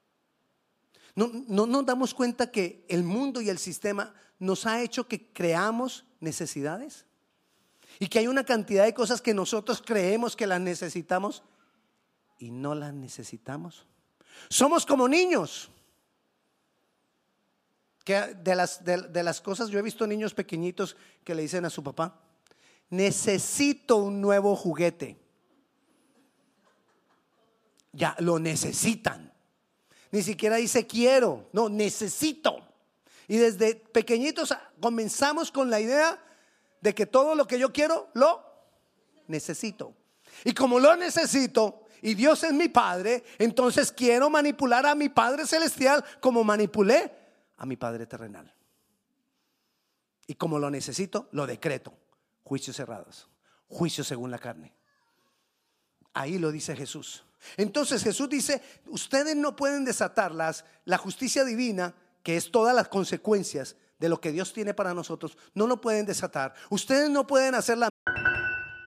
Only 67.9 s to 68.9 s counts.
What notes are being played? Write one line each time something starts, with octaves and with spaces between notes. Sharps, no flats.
F#6
E7
F#6
E7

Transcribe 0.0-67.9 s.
No, no nos damos cuenta que el mundo y el sistema nos ha hecho que creamos necesidades y que hay una cantidad de cosas que nosotros creemos que las necesitamos y no las necesitamos. Somos como niños que de las, de, las cosas, yo he visto niños pequeñitos que le dicen a su papá, necesito un nuevo juguete. Ya, lo necesitan. Ni siquiera dice quiero, no, necesito. Y desde pequeñitos comenzamos con la idea de que todo lo que yo quiero, lo necesito. Y como lo necesito, y Dios es mi Padre, entonces quiero manipular a mi Padre Celestial como manipulé a mi Padre terrenal. Y como lo necesito, lo decreto. Juicios cerrados. Juicios según la carne. Ahí lo dice Jesús. Entonces Jesús dice, ustedes no pueden desatar la justicia divina, que es todas las consecuencias de lo que Dios tiene para nosotros, no lo pueden desatar. Ustedes no pueden hacer las